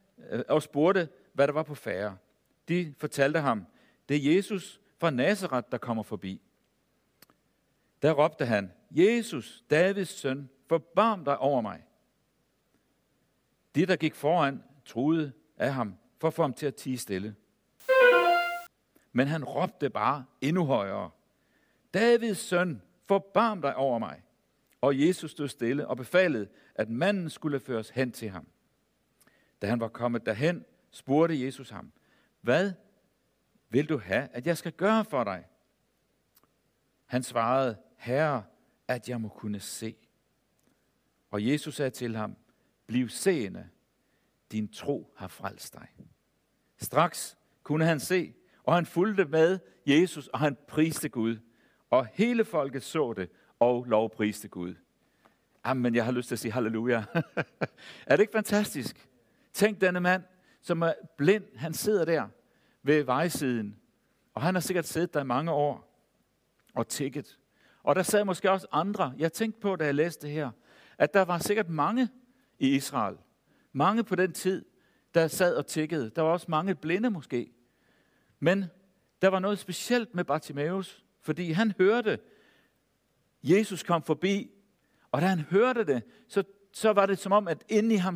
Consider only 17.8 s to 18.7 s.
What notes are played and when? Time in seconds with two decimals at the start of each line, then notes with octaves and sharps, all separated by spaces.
17.89 C5
18.00 B4
18.11 F4
18.22 F5